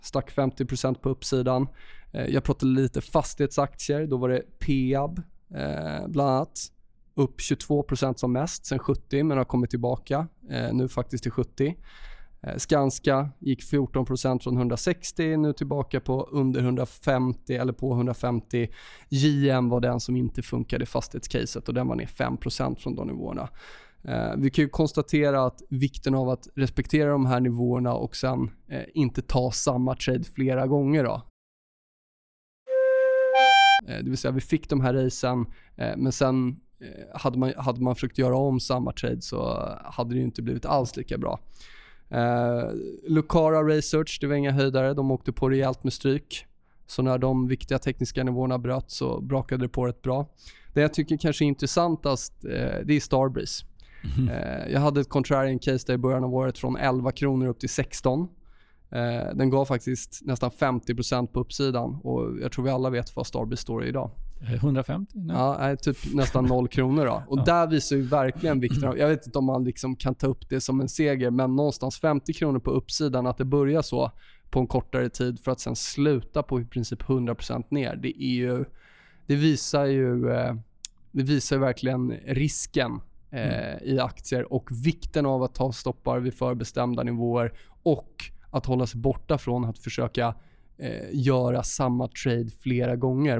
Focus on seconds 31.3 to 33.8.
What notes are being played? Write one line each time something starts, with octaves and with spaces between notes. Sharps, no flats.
C5
G5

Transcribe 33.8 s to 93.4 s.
Eh, det vill säga vi fick de här racen eh, men sen eh, hade, man, hade man försökt göra om samma trade så hade det inte blivit alls lika bra. Eh, Lucara Research, det var inga höjdare. De åkte på rejält med stryk. Så när de viktiga tekniska nivåerna bröt så brakade det på rätt bra. Det jag tycker kanske är intressantast, eh, det är Starbreeze. Mm. Eh, jag hade ett contrarian case där i början av året från 11 kronor upp till 16. Eh, den gav faktiskt nästan 50% på uppsidan och jag tror vi alla vet vad Starbreeze står i idag. 150? Nej. Ja, typ nästan 0 kronor. Då. Och ja. Där visar ju verkligen vikten av... Jag vet inte om man liksom kan ta upp det som en seger, men någonstans 50 kronor på uppsidan, att det börjar så på en kortare tid för att sen sluta på i princip 100% ner. Det är ju... Det visar ju... Eh, det visar verkligen risken eh, mm. i aktier och vikten av att ta stoppar vid förbestämda nivåer och att hålla sig borta från att försöka eh, göra samma trade flera gånger.